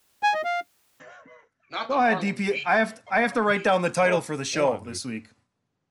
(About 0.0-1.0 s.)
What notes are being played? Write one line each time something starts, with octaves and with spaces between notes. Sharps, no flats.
G#5
D#5
F5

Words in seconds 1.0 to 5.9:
Not Go ahead, DP. Heat. I have to, I have to write down the title for the show on, this week.